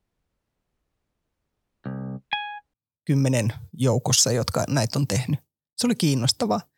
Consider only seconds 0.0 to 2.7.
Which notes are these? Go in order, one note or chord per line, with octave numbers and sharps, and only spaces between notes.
C2
G#5